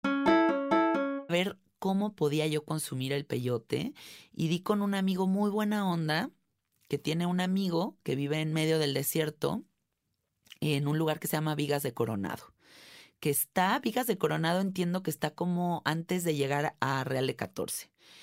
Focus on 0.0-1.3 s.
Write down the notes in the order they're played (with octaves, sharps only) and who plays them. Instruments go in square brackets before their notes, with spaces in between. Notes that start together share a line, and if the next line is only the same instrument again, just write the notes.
[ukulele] C#4
E4 A4
C#4
E4 A4
C#4